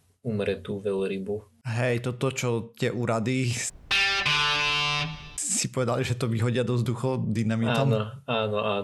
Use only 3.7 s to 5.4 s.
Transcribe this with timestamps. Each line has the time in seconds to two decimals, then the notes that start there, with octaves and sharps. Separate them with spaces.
3.92 G3
4.26 D3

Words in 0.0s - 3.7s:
umretú veľrybu? Hej, toto, čo tie úrady